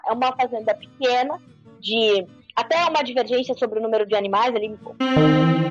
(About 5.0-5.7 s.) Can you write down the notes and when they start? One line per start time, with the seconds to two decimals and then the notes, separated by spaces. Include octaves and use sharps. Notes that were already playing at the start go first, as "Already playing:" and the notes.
Already playing: C4
5.16 D#3
5.42 E3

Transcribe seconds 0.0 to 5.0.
É uma fazenda pequena, de até uma divergência sobre o número de animais, ali,